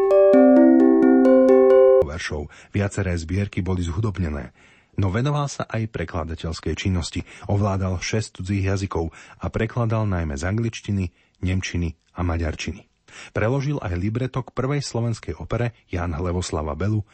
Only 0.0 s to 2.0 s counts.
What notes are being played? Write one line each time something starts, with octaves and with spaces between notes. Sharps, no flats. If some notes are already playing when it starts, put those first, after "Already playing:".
Already playing: G4
D5
C4
E4
G4
C4
C5
G4
C5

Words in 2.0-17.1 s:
veršov, viaceré zbierky boli zhudobnené. No venoval sa aj prekladateľskej činnosti, ovládal 6 cudzích jazykov a prekladal najmä z angličtiny, nemčiny a maďarčiny. Preložil aj libreto k prvej slovenskej opere Jan Hlevoslava Belu